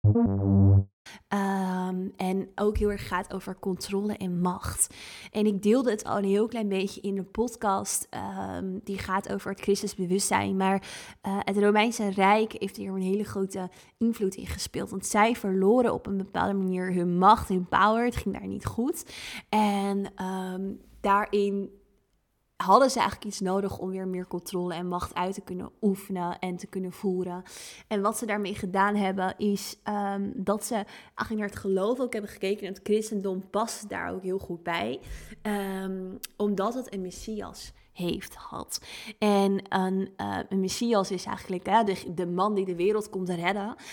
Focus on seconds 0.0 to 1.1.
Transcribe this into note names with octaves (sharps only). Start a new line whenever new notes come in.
G#2
A#3
G2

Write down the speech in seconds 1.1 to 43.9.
Um, en ook heel erg gaat over controle en macht. En ik deelde het al een heel klein beetje in een podcast. Um, die gaat over het Christusbewustzijn. Maar uh, het Romeinse Rijk heeft hier een hele grote invloed in gespeeld. Want zij verloren op een bepaalde manier hun macht, hun power. Het ging daar niet goed. En daarin hadden ze eigenlijk iets nodig om weer meer controle en macht uit te kunnen oefenen en te kunnen voeren. En wat ze daarmee gedaan hebben, is um, dat ze eigenlijk naar het geloof ook hebben gekeken. En het christendom past daar ook heel goed bij, um, omdat het een messias heeft had. En een, uh, een messias is eigenlijk de, de man die de wereld komt redden.